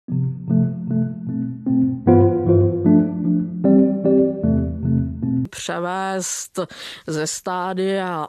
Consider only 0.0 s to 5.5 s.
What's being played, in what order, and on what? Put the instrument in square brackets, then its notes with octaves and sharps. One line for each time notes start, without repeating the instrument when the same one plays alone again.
[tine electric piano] C3 F3 B3
C3 F3 A3
C3 F3 A3
B2 A3 C4
B2 A3 C4
G2 E3 B3 F4 C5
G2 E3 B3 F4 C5
F3 A3 D4
F3 A3 D4
E3 G3 C4 G4 D5
E3 G3 C4 G4 D5
E2 C3 E3 A3 C4
E2 C3 E3 A3 C4
B2 A3 C4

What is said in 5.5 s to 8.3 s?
převést ze stádia